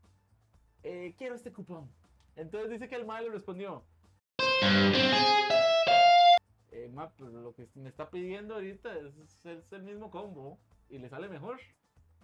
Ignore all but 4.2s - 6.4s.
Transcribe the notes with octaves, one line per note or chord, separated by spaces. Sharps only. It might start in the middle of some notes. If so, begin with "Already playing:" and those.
C5
G2
C4
G#4
E5
F5